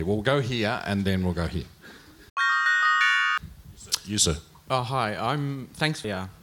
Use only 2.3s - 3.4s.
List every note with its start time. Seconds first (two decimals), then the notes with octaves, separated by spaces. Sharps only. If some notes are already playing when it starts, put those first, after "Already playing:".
2.37 C#6 F6 G6 A#6
2.49 D#6 A#6
2.66 F#6 A#6
2.83 D#6 A#6
3.01 F#6 A6 A#6 C#7 D7 F7